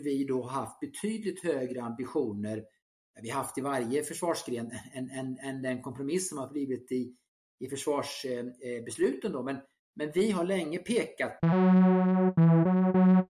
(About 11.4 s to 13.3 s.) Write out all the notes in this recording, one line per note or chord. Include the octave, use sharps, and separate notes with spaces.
E3
F#3
E3
F#3
F#3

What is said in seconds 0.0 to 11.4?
vi då haft betydligt högre ambitioner, vi har haft i varje försvarsgren, än, en, en, den kompromiss som har blivit i, i försvarsbesluten. Då. Men, men vi har länge pekat